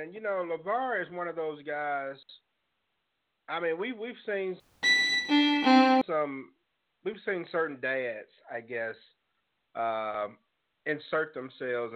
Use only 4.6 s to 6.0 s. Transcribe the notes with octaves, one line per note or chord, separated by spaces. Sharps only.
B6
D4
C4